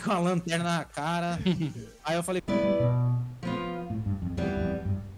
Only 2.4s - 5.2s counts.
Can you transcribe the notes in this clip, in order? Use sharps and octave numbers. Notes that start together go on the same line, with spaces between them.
G3 B3 E4 B4 D5
G3
B2
F3 B3 F4
A2
G2
F2
F2 E3 G3 B3
E2
F2
G2